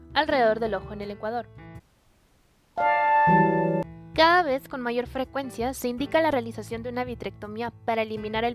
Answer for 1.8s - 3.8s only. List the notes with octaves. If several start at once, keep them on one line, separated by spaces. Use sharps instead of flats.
D5 F5 A5
E3 F#3 G3